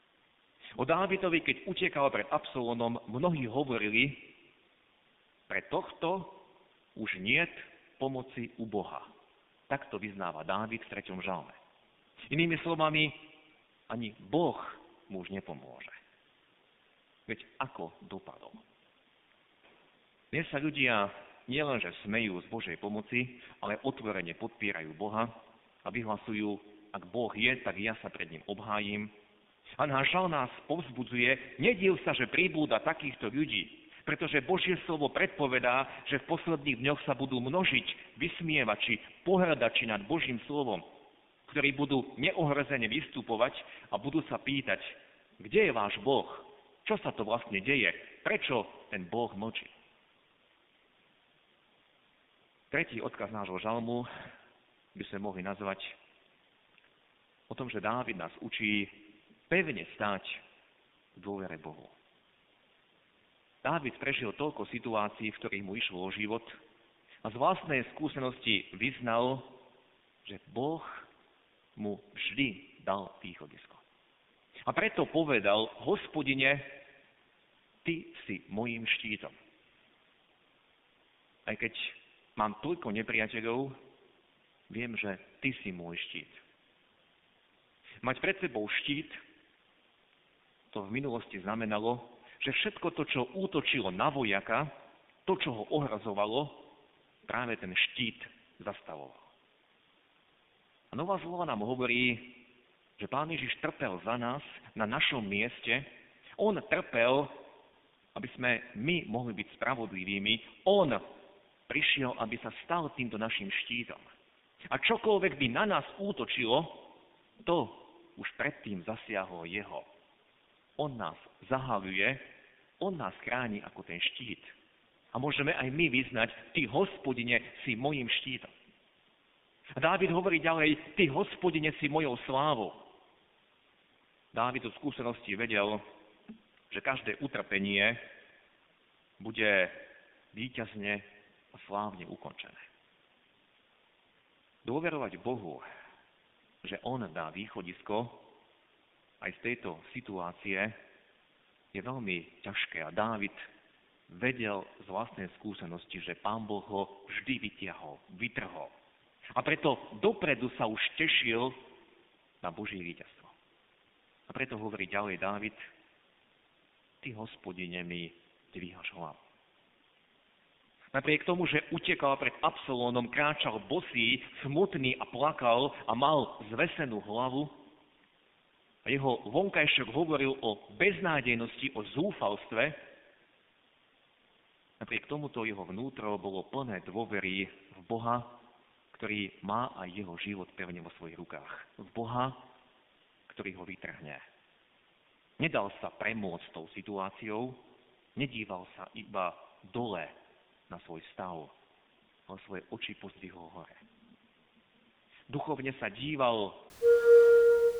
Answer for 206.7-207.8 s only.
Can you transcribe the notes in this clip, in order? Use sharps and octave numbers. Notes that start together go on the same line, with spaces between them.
A#4